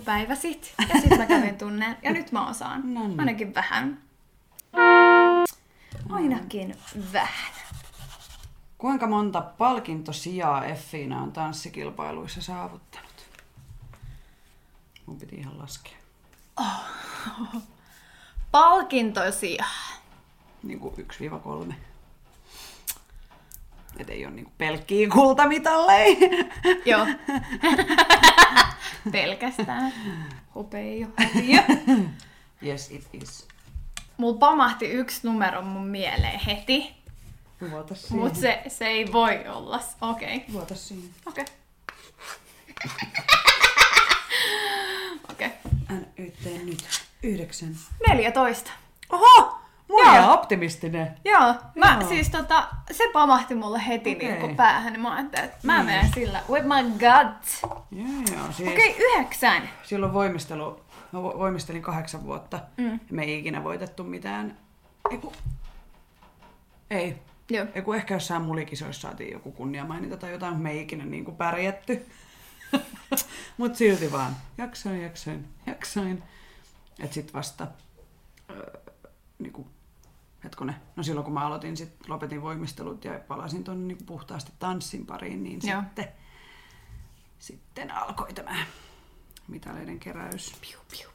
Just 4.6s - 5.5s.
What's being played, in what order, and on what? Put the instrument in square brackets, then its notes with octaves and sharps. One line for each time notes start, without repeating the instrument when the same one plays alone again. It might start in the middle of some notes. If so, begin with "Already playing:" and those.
[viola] F4 [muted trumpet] A#4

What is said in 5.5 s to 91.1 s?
Ainakin vähän. Kuinka monta palkintosijaa Effiina on tanssikilpailuissa saavuttanut? Mun piti ihan laskea. Palkintosia. Niin kuin 1-3. Et ei ole niinku pelkkiä kultamitalleja. Joo. Pelkästään. Jo. hopea. yes, it is. mulla pamahti yksi numero mun mieleen heti, Vuota siihen. mutta se, se ei voi olla. Okei. Okay. Vuota siihen. Okei. Okei. NYT nyt. Yhdeksän. 14. Oho! Mulla Joo. on optimistinen. Joo, mä Joo. siis tota, se pamahti mulle heti okay. niin päähän, niin mä ajattelin, että mä Niin. menen sillä with my gut. Joo, joo. Siis Okei, okay, yhdeksän. silloin voimistelu, mä vo- voimistelin kahdeksan vuotta. Mm. Me ei ikinä voitettu mitään. Ei. Joo. Eiku ehkä jossain mulikisoissa saatiin joku kunniamaininta tai jotain, mutta me ei ikinä niinku pärjätty. Mut silti vaan. Jaksoin, jaksoin, jaksoin. Et sit vasta, öö, niinku, hetkonen, no silloin kun mä aloitin, sit lopetin voimistelut ja palasin tuonne niinku puhtaasti tanssin pariin, niin Joo. sitten, sitten alkoi tämä mitaleiden keräys. Piu, piu,